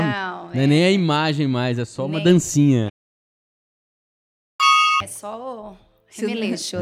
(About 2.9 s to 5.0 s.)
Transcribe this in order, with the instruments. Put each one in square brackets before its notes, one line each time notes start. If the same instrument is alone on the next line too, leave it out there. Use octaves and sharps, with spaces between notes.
[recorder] C#6 [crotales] D#6 E7